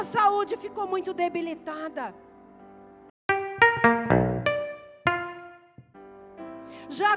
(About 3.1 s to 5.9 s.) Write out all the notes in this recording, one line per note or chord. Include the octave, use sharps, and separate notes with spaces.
G4
A#4
A#3
B1
D5
F4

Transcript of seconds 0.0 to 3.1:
saúde ficou muito debilitada.